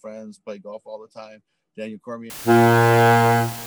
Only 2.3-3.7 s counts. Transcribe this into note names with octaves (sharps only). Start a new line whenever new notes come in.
A#2